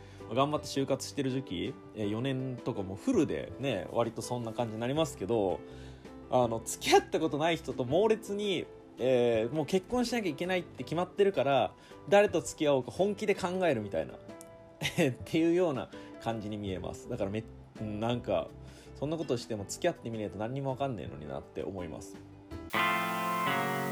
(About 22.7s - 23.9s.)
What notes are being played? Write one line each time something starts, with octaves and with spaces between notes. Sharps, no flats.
A2 F3 A3 C4 F4
C#3 F#3 A#3